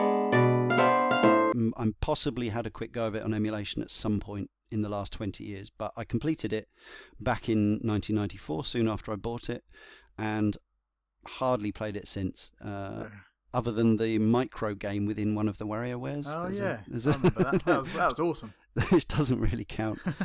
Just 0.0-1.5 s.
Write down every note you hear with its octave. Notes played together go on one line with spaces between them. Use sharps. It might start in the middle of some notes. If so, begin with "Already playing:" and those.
Already playing: G#3 B3 D4
B2 B4 D5
F5
B3 D4 C5 E5
F5
A2 C5 E5